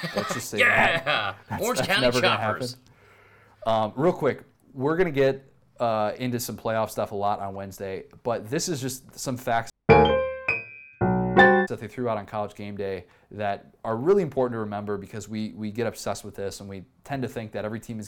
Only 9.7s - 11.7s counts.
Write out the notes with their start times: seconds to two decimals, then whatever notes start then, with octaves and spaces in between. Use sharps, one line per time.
9.89 D#2 A3 A#4 G#5 D7
10.05 C5 G7
10.48 D7 D#7
11.01 B1
11.36 G3 F#4 C5 G5 A6